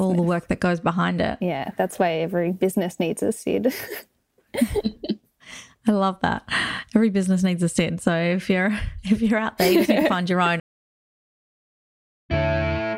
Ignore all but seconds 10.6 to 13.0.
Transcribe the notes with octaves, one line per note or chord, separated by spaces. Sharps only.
E2 D3 A3 D4 E4